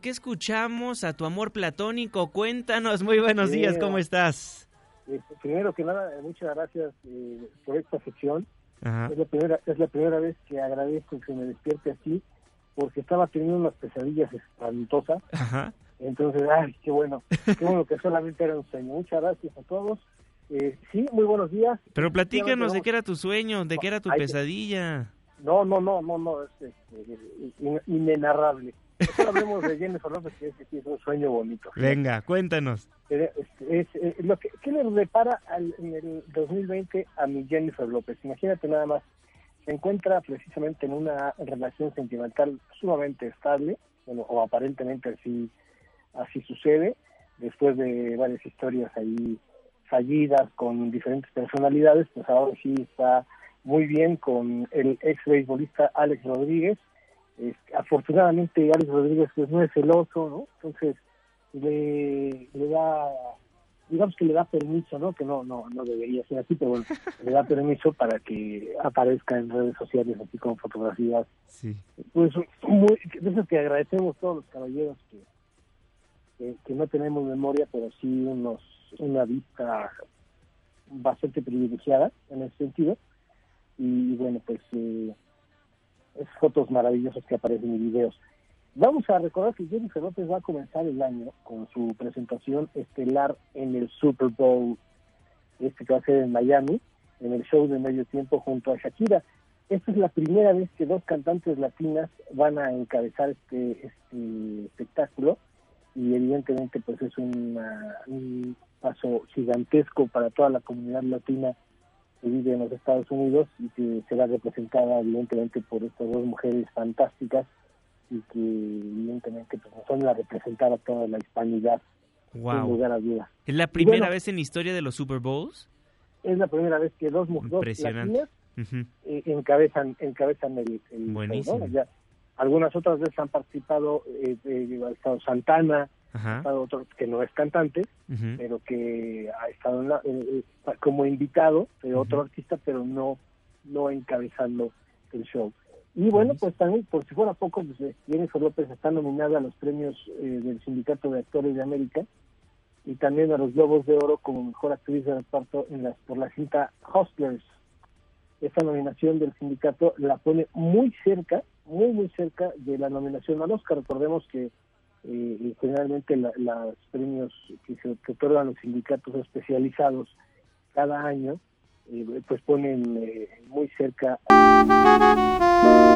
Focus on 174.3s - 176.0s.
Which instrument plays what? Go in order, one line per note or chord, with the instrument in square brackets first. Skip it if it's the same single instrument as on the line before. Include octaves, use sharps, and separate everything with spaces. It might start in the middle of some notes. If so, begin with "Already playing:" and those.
Already playing: [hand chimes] A3 D4 F4 [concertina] G4
[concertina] G4
F#4 G#4
F#4 G#4
F#4
F4
[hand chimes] A#3 D#4 F#4 A#4 D#5